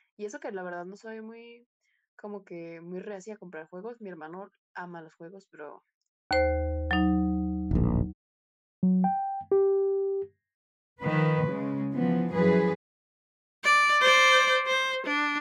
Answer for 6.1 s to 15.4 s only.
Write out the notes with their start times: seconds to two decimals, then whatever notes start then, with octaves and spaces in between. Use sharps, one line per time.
6.31 D#2 C5
6.91 F#3 D#4
7.71 D1 A#1
8.83 F#3
9.04 G5
9.52 G4
11.01 D#3 F3 B4
11.47 C#3 G#3
11.92 E3 F3 B3
12.32 F#2 E3 F3 G#4 B4
13.64 D5
14.01 C5 D5
14.67 C5
15.06 D4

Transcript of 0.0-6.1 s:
Y eso que la verdad no soy muy, como que muy reacia a comprar juegos. Mi hermano ama los juegos, pero